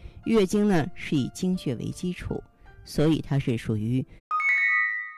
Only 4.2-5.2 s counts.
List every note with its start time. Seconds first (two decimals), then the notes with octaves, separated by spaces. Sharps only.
4.31 D#6
4.40 C#7
4.49 B6
4.58 A#6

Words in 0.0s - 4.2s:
月经呢是以精血为基础，所以它是属于